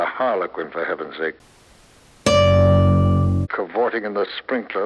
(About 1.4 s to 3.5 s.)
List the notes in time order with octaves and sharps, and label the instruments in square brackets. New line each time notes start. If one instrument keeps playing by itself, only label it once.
[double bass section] F#1 [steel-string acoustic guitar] D5